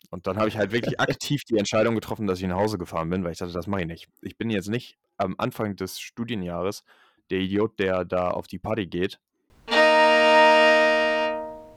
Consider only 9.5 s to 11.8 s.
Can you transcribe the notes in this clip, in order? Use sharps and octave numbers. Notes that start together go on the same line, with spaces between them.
A#3 D#4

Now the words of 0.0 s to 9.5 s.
Und dann habe ich halt wirklich aktiv die Entscheidung getroffen, dass ich nach Hause gefahren bin, weil ich dachte, das mache ich nicht. Ich bin jetzt nicht am Anfang des Studienjahres der Idiot, der da auf die Party geht